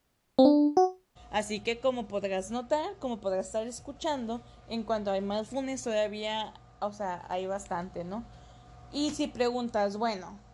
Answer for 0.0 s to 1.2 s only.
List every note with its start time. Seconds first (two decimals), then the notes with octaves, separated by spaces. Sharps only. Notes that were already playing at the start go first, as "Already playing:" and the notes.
0.39 C4
0.45 D4
0.77 F#4